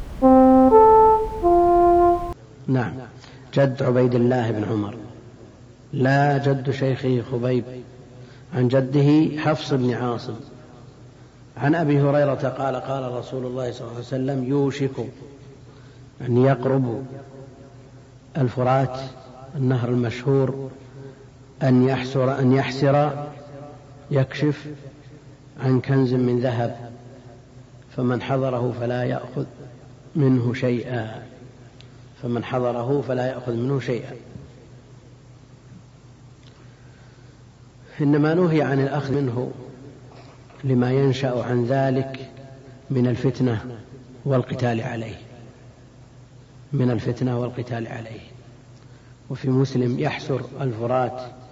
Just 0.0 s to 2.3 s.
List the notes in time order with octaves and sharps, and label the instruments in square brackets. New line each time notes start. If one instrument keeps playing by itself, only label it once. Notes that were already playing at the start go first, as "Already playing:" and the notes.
[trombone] C4
A4
F4